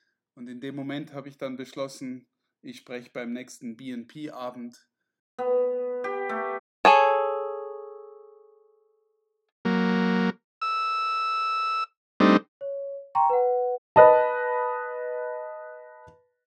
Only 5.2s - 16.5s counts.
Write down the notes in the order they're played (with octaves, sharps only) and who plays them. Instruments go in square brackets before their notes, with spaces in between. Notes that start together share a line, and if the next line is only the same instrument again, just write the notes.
[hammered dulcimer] B3
G4
A3
[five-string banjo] G#4 A4 C#5
[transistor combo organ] F#3 A#3
E6
G3 A3 C4 D4 D#4
[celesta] C#5
G5 A#5 C6 C#6
B4 F#5
[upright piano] B4 D#5 A5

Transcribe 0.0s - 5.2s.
Und in dem Moment habe ich dann beschlossen, ich spreche beim nächsten BNP-Abend